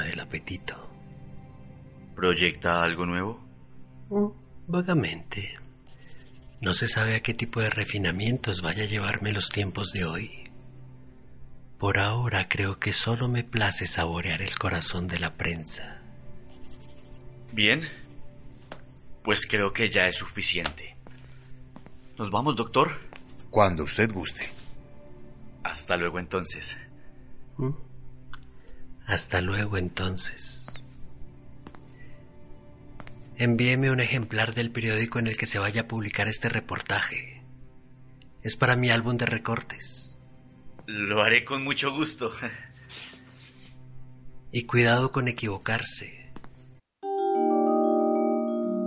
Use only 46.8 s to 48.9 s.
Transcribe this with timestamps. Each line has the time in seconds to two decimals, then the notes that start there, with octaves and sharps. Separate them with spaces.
47.03 D4 G4 G5
47.18 F4 G4 G5
47.35 A#3 D#4 D#5
47.50 A#3 D5 D6
47.66 D4 D#5 D#6
47.84 F4
48.00 A#3
48.15 A#3
48.32 D4
48.48 F4
48.63 G3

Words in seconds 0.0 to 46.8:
del apetito. ¿Proyecta algo nuevo? Mm, vagamente. No se sabe a qué tipo de refinamientos vaya a llevarme los tiempos de hoy. por ahora creo que solo me place saborear el corazón de la prensa. Bien, pues creo que ya es suficiente. ¿Nos vamos, doctor? Cuando usted guste. Hasta luego entonces. ¿Mm? Hasta luego entonces. Envíeme un ejemplar del periódico en el que se vaya a publicar este reportaje. Es para mi álbum de recortes. Lo haré con mucho gusto. Y cuidado con equivocarse,